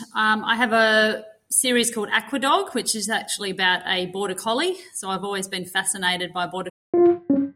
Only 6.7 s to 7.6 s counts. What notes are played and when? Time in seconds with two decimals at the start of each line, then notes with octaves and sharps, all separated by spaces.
6.94 F4
7.30 C#4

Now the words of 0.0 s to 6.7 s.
um, I have a series called Aquadog, which is actually about a border collie. So I've always been fascinated by border